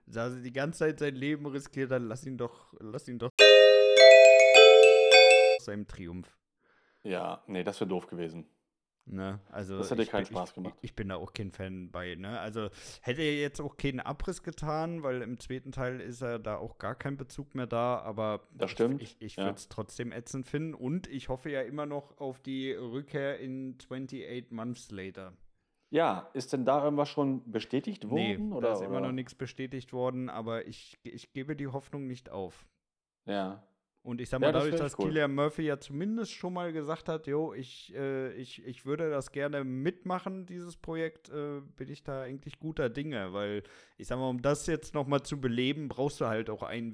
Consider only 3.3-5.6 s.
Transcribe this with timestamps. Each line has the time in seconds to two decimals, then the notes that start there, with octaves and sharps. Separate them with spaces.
3.39 G#4 C5 D#5 D#7
3.97 C5 E5 C#7
4.11 D#7
4.25 D#7
4.40 C#7
4.54 A4 C5 F#5 D#7
4.83 E7
5.12 C5 F#5 D#7
5.31 E7